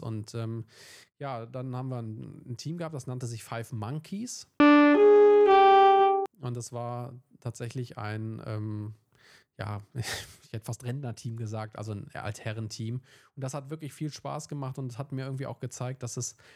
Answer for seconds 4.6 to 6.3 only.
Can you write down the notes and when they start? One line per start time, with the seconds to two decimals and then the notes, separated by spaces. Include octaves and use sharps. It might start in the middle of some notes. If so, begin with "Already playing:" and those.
Already playing: D4
4.96 G#4
5.47 G4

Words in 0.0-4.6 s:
Und ähm, ja, dann haben wir ein, ein, Team gehabt, das nannte sich Five Monkeys.